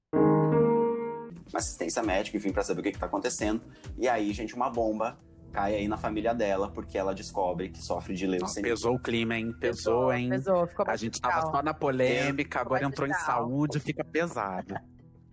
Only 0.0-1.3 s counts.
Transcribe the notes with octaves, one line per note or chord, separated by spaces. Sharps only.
D#3 G#3
A#3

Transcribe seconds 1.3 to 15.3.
uma assistência médica, enfim, pra saber o que, que tá acontecendo. E aí, gente, uma bomba cai aí na família dela, porque ela descobre que sofre de leucemia. Pesou o clima, hein? Pesou, hein? Pesou, ficou A gente tava legal. só na polêmica, agora entrou em saúde, fica pesado.